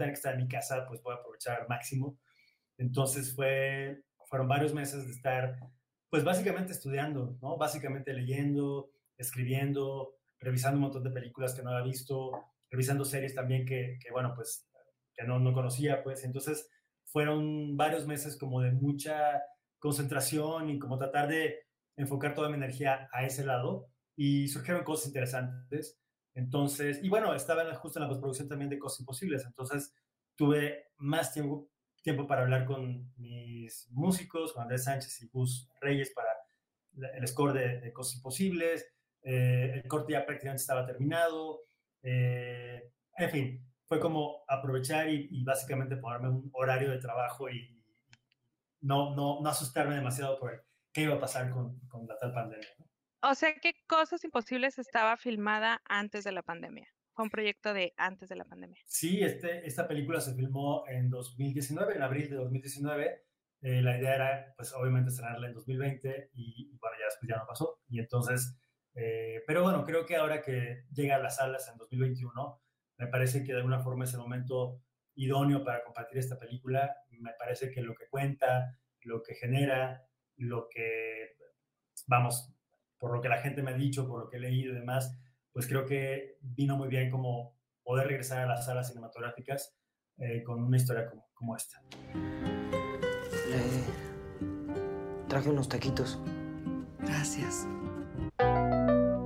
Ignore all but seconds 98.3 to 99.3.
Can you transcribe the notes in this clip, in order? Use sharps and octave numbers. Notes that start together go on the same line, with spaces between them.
B1 B2 B3 G5
F5
E5
D5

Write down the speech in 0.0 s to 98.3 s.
tener que estar en mi casa, pues voy a aprovechar al máximo. Entonces fue, fueron varios meses de estar, pues básicamente estudiando, ¿no? Básicamente leyendo, escribiendo, revisando un montón de películas que no había visto, revisando series también que, que bueno, pues que no, no conocía, pues. Entonces fueron varios meses como de mucha concentración y como tratar de enfocar toda mi energía a ese lado. Y surgieron cosas interesantes. Entonces, y bueno, estaba justo en la postproducción también de Cosas Imposibles, entonces tuve más tiempo, tiempo para hablar con mis músicos, con Andrés Sánchez y Gus Reyes para el score de, Cosas Imposibles, eh, el corte ya prácticamente estaba terminado, eh, en fin, fue como aprovechar y, y, básicamente ponerme un horario de trabajo y, no, no, no asustarme demasiado por qué iba a pasar con, con la tal pandemia. O sea, ¿qué cosas imposibles estaba filmada antes de la pandemia? Fue un proyecto de antes de la pandemia. Sí, este, esta película se filmó en 2019, en abril de 2019. Eh, la idea era, pues, obviamente, estrenarla en 2020 y, bueno, ya después ya no pasó. Y entonces, eh, pero bueno, creo que ahora que llega a las salas en 2021, me parece que de alguna forma es el momento idóneo para compartir esta película. Me parece que lo que cuenta, lo que genera, lo que, vamos, por lo que la gente me ha dicho, por lo que he leído y demás, pues creo que vino muy bien como poder regresar a las salas cinematográficas eh, con una historia como, como esta. traje unos taquitos. Gracias.